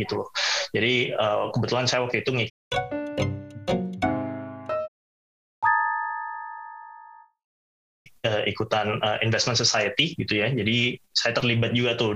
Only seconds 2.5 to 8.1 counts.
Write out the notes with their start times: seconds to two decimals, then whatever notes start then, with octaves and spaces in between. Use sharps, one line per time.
2.72 B4 C#5 F#5
2.91 D4
3.18 C2 G2 C6
3.68 F3 F#3 A#3
4.02 G#2 C3 F#5
4.69 D#5 E6
5.63 A5 A#5 D#6 G#6 A6